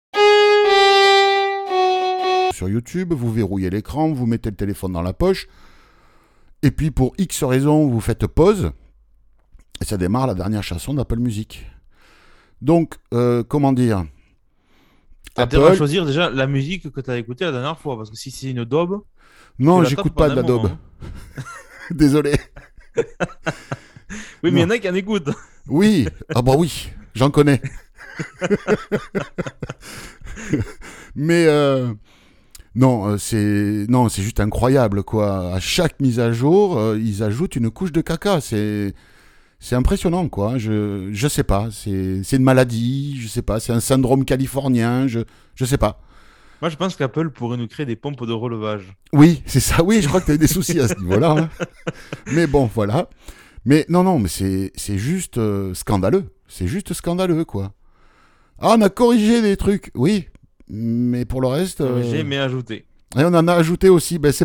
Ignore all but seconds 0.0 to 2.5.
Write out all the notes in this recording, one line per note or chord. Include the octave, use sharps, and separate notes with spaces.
G#4
G4
F#4
F#4